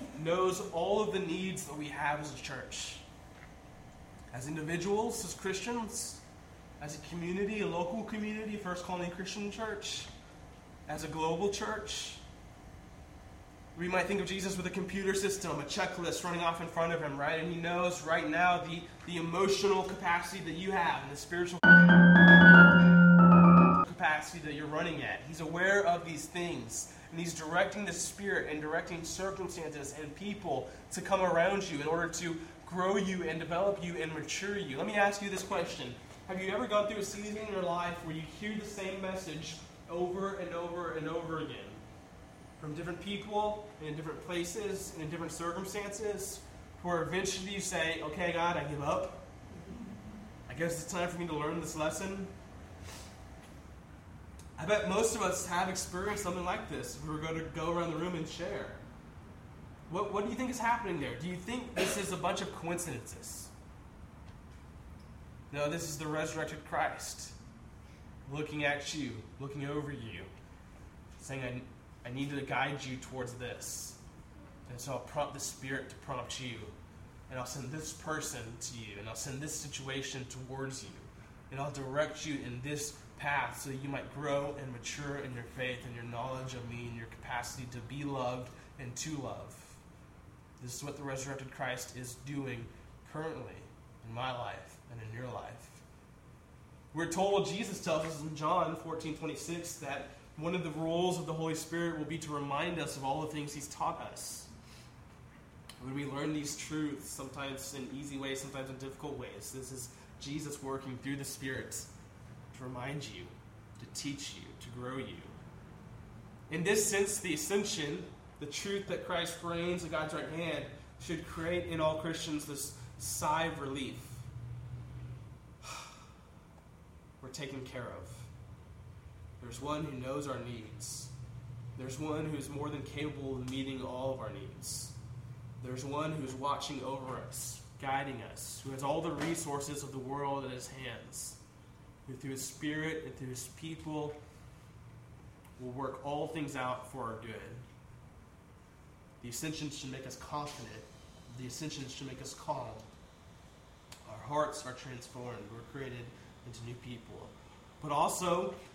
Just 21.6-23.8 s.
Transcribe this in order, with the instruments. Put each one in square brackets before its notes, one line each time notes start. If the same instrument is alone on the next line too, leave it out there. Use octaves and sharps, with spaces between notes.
[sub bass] F3 [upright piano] F#6
[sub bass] F3 [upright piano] G6
[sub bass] F3 [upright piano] G#6
[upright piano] G#6
[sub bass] F3 [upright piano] F#6
[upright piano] F6
[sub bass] F3
[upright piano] E6
D#6
D6
D#6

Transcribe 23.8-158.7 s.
capacity that you're running at. He's aware of these things. And he's directing the Spirit and directing circumstances and people to come around you in order to grow you and develop you and mature you. Let me ask you this question Have you ever gone through a season in your life where you hear the same message over and over and over again? From different people, and in different places, and in different circumstances, where eventually you say, Okay, God, I give up. I guess it's time for me to learn this lesson. I bet most of us have experienced something like this. If we were going to go around the room and share. What, what do you think is happening there? Do you think this is a bunch of coincidences? No, this is the resurrected Christ looking at you, looking over you, saying, I, need to guide you towards this. And so I'll prompt the Spirit to prompt you. And I'll send this person to you. And I'll send this situation towards you. And I'll direct you in this path so that you might grow and mature in your faith and your knowledge of me and your capacity to be loved and to love. This is what the resurrected Christ is doing currently in my life and in your life. We're told, Jesus tells us in John 14 26, that one of the roles of the Holy Spirit will be to remind us of all the things He's taught us. When we learn these truths, sometimes in easy ways, sometimes in difficult ways, this is Jesus working through the Spirit to remind you, to teach you, to grow you. In this sense, the ascension, the truth that Christ reigns at God's right hand, should create in all Christians this sigh of relief. We're taken care of. There's one who knows our needs. There's one who's more than capable of meeting all of our needs. There's one who's watching over us, guiding us, who has all the resources of the world in his hands who through his spirit and through his people will work all things out for our good. The ascension should make us confident. The ascension should make us calm. Our hearts are transformed. We're created into new people. But also,